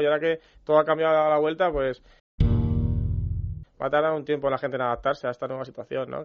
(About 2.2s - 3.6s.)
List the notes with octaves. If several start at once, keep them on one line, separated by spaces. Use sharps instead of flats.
F#1 D#2 A#2